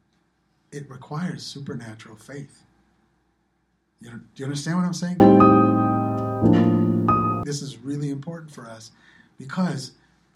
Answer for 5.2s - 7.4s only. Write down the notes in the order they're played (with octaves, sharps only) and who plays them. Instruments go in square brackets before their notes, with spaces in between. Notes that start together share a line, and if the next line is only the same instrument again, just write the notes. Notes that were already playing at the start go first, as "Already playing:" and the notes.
Already playing: [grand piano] A2 G3 C4 D#4 G5
D#6
A2 F3 A#3 D4
D#6